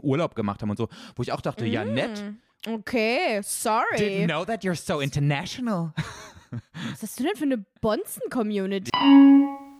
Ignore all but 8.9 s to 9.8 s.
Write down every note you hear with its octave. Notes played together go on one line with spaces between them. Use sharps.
B5
C#4 A#5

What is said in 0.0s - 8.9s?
Urlaub gemacht haben und so, wo ich auch dachte, ja nett. okay, sorry. Didn't know that you're so international. Was hast du denn für eine Bonzen-Community?